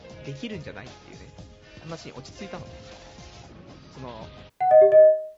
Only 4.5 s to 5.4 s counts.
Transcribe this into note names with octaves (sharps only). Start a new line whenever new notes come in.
F#5
D#5
G4
D#5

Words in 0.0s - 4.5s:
できるんじゃないっていうね、話に落ち着いたの。その、